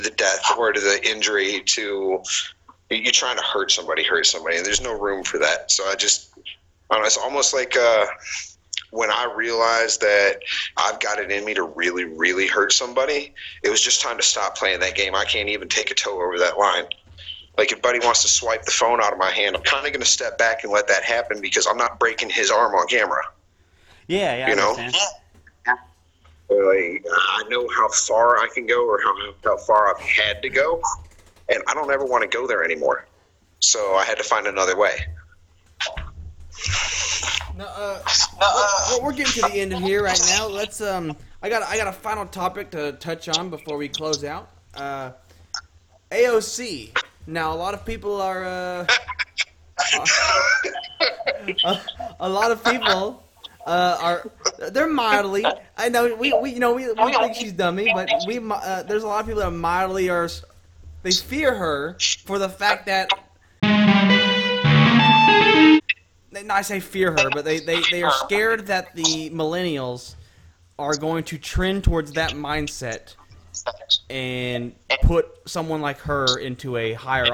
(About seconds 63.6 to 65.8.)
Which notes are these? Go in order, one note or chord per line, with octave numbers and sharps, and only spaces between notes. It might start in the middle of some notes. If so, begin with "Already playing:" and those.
G#3
G3
B4
D2
A#3
A5
G#4
A4
D#4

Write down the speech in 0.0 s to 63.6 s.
the death or to the injury. To you're trying to hurt somebody, hurt somebody, and there's no room for that. So I just, I know, it's almost like uh, when I realized that I've got it in me to really, really hurt somebody. It was just time to stop playing that game. I can't even take a toe over that line. Like if Buddy wants to swipe the phone out of my hand, I'm kind of going to step back and let that happen because I'm not breaking his arm on camera. yeah, yeah. I You know? understand. Like I know how far I can go or how how far I've had to go, and I don't ever want to go there anymore. So I had to find another way. No, uh, we're, we're getting to the end of here right now. Let's um, I got I got a final topic to touch on before we close out. Uh, AOC. Now a lot of people are uh, a, lot of people uh, are they're mildly. I know we, we you know we, we think she's dummy, but we uh, there's a lot of people that mildly are they fear her for the fact that